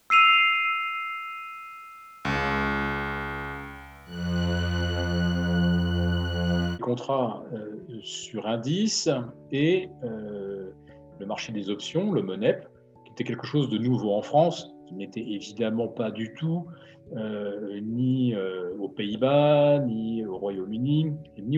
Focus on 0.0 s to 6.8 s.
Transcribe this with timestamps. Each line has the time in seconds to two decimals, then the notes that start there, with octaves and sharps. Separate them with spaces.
0.10 E6 C7 D#7 F7
2.25 C#2
4.03 F2 F#6